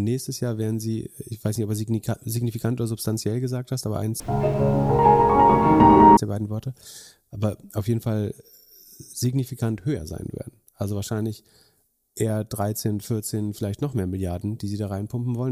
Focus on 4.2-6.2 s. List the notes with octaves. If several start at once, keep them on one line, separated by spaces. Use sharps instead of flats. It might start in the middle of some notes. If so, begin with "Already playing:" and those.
C#2 F5
G#3 D#5
C#3 C#5
C#4
G#4
C#2 A#4
A#5
G#3 G#5
C#3 A#5
C#6
C#4 A#5
F1 C#6
D#3
D#2 A#5
C#6
G#3 A#5